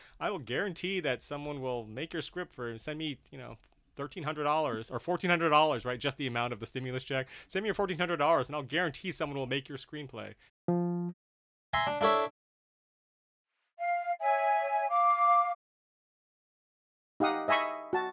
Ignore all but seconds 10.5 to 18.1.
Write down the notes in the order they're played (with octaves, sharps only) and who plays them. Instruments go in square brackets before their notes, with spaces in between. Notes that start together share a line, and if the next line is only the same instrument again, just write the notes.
[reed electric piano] F3
[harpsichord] E5 G#5 A#5 C6
D4
D4 E4 A4 C#5 E5
[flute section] F5
C#5 E5 G#5
F5 D6
[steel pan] D#4 G4 F5 F#5 D#6
D#5 E5 G#5 B5 C#6
F#4 A5